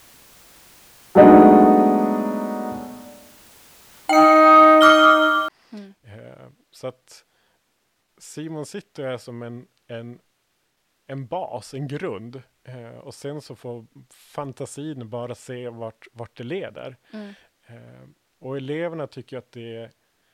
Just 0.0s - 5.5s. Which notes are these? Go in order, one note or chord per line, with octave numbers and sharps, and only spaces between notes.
F#3 G#3 A3 B3 D4 D#4
D#4 G5 C#7
D6 F6 G7